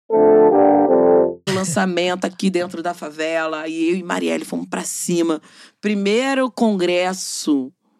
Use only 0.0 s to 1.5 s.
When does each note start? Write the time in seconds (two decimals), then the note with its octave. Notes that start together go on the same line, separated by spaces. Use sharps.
0.11 F2 D3 A3 C4 A4
0.49 G2 D3 G3 A#3 G4
0.87 F2 C3 G3 C4 A4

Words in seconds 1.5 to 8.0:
o lançamento aqui dentro da favela. E eu e Marielle fomos pra cima. Primeiro congresso